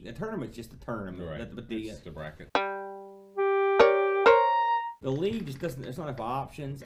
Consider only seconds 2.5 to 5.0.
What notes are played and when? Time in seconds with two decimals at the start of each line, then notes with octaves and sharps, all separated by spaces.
2.55 G3
3.37 G4
3.79 A#4 C#5 D5
4.26 A#4 C5 C#5 A#5